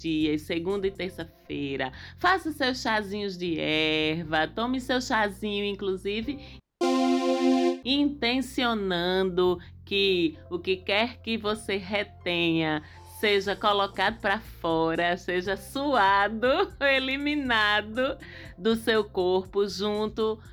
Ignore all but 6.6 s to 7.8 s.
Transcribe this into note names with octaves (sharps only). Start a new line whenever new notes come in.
C4 F4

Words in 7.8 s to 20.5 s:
intencionando que o que quer que você retenha seja colocado para fora, seja suado, eliminado do seu corpo, junto